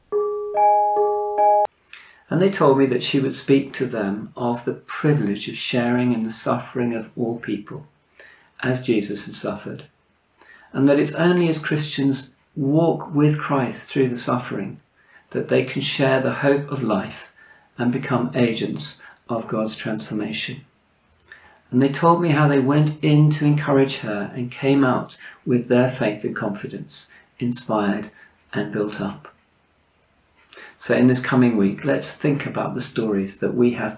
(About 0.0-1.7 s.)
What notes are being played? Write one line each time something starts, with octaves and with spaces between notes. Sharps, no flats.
G#4
D#5 G#5
G#4
D#5 G#5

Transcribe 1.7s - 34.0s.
And they told me that she would speak to them of the privilege of sharing in the suffering of all people, as Jesus had suffered, and that it's only as Christians walk with Christ through the suffering, that they can share the hope of life and become agents of God's transformation. And they told me how they went in to encourage her and came out with their faith and confidence, inspired and built up. So, in this coming week, let's think about the stories that we have